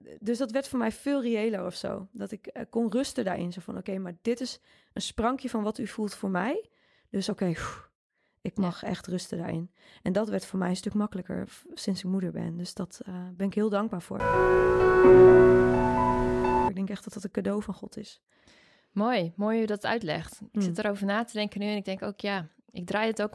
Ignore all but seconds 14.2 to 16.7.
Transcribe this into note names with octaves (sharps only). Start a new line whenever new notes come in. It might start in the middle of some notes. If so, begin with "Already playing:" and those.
Already playing: A2 E3 B4
F#4
A4
F#4
B2 F#3 F#4
E4
A5
B5
A5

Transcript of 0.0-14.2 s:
Dus dat werd voor mij veel reëler of zo. Dat ik eh, kon rusten daarin. Zo van, oké, maar dit is een sprankje van wat u voelt voor mij. Dus oké, ik mag echt rusten daarin. En dat werd voor mij een stuk makkelijker sinds ik moeder ben. Dus dat eh, ben ik heel dankbaar voor.